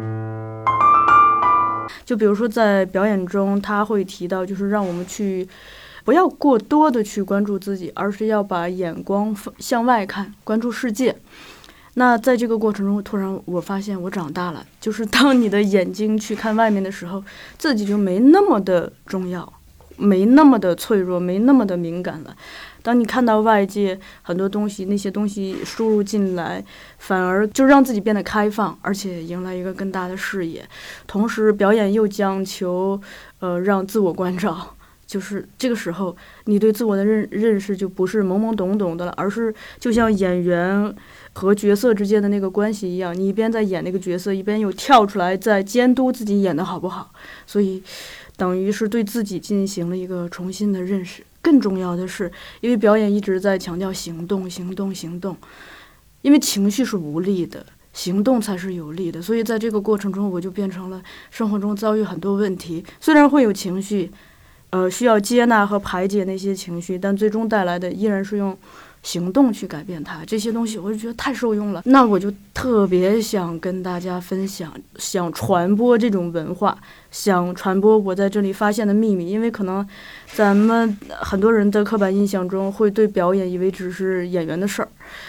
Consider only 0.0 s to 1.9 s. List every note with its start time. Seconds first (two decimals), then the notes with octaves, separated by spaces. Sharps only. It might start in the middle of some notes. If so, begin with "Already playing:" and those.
Already playing: A2
0.67 C6
0.81 D6
0.94 E6
1.08 D6 F6
1.42 B5 D6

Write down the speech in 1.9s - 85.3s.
就比如说在表演中，他会提到，就是让我们去不要过多的去关注自己，而是要把眼光向外看，关注世界。那在这个过程中，突然我发现我长大了，就是当你的眼睛去看外面的时候，自己就没那么的重要，没那么的脆弱，没那么的敏感了。当你看到外界很多东西，那些东西输入进来，反而就让自己变得开放，而且迎来一个更大的视野。同时，表演又讲求，呃，让自我关照。就是这个时候，你对自我的认认识就不是懵懵懂懂的了，而是就像演员和角色之间的那个关系一样，你一边在演那个角色，一边又跳出来在监督自己演的好不好。所以，等于是对自己进行了一个重新的认识。更重要的是，因为表演一直在强调行动、行动、行动，因为情绪是无力的。行动才是有利的，所以在这个过程中，我就变成了生活中遭遇很多问题，虽然会有情绪，呃，需要接纳和排解那些情绪，但最终带来的依然是用行动去改变它。这些东西我就觉得太受用了，那我就特别想跟大家分享，想传播这种文化，想传播我在这里发现的秘密，因为可能咱们很多人的刻板印象中会对表演以为只是演员的事儿。